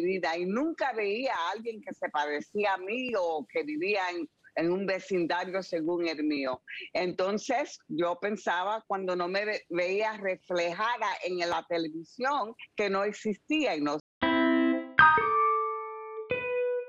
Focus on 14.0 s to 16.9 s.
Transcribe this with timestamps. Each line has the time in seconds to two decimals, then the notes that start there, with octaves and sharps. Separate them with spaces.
14.23 C4 E4
14.99 A#5 D#6 G6
15.18 A4 D6
16.31 B4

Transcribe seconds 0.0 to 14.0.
vida y nunca veía a alguien que se parecía a mí o que vivía en, en un vecindario según el mío. Entonces yo pensaba cuando no me veía reflejada en la televisión que no existía y no